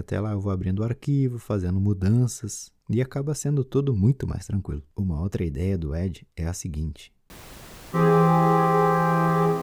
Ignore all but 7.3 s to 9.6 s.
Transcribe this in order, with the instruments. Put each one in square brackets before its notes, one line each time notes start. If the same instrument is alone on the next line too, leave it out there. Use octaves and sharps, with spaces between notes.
[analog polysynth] E3 G#4 [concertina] C4 G4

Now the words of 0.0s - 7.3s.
até lá eu vou abrindo o arquivo, fazendo mudanças e acaba sendo tudo muito mais tranquilo. Uma outra ideia do Ed é a seguinte: